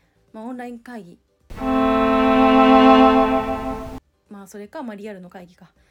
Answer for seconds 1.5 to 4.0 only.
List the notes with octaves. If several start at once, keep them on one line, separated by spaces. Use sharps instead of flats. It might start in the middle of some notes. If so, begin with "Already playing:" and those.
A3 C4